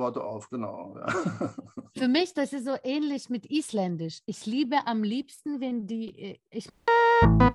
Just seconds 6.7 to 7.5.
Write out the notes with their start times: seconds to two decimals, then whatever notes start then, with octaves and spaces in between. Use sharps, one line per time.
6.88 A#4
7.22 A1 A2 E3
7.40 B3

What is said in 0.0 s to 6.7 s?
Worte auf, genau. Für mich, das ist so ähnlich mit Isländisch. Ich liebe am liebsten, wenn die, äh, ich